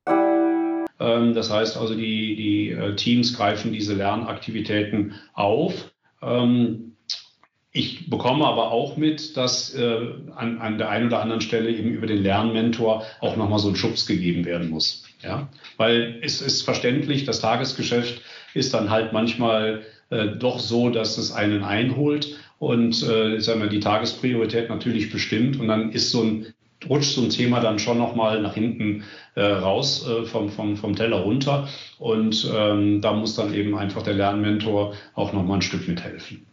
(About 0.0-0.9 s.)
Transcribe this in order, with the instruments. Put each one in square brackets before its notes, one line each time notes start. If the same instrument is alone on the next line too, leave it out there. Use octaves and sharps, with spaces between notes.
[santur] G3 E4 D5 F#5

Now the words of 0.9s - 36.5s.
Das heißt also, die, die äh, Teams greifen diese Lernaktivitäten auf. Ich bekomme aber auch mit, dass äh, an, an der einen oder anderen Stelle eben über den Lernmentor auch nochmal so ein Schubs gegeben werden muss. Ja, weil es ist verständlich, das Tagesgeschäft ist dann halt manchmal äh, doch so, dass es einen einholt und äh, sagen wir, die Tagespriorität natürlich bestimmt und dann ist so ein rutscht so ein Thema dann schon nochmal nach hinten äh, raus äh, vom, vom, vom Teller runter. Und ähm, da muss dann eben einfach der Lernmentor auch nochmal ein Stück mithelfen.